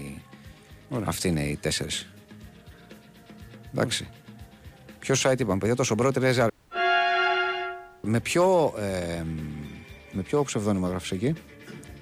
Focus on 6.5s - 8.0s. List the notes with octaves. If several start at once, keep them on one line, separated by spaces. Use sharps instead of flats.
F#4 F5 G#5